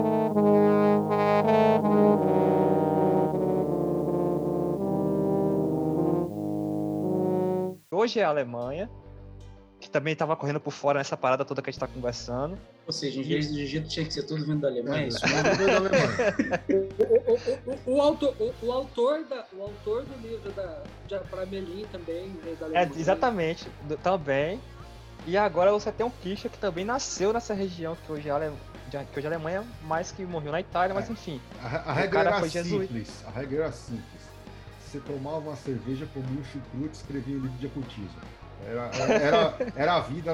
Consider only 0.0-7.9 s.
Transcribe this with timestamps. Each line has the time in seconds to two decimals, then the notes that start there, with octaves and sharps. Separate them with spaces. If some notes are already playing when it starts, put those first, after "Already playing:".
Already playing: G#2 D#3 A3
0.31 G#2 D#3 G#3
1.05 G#3
1.43 A3
1.80 G2 D#3 G#3
2.17 F#3
2.92 F#3
3.29 D#2 D3 F#3
3.66 F3
4.04 F3
4.41 F3
4.78 E2 C3 D#3 G3
5.91 F3
6.27 G#2 D#3
7.02 F#3